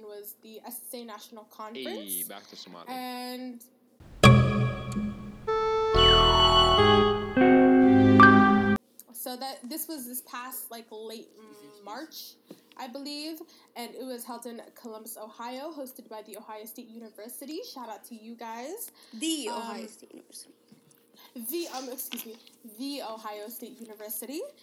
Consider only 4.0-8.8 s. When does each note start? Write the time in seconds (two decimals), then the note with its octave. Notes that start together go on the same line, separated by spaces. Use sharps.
4.24 C#5 D6
5.48 A4
5.94 E1 F#4 E5 C#6 F#6
6.78 G#2 G4 G#4 G#5
7.37 C4 F#4
7.83 G#2 G4
8.20 D6 G6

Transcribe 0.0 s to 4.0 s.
was the SSA National Conference. Hey, back to Somalia. and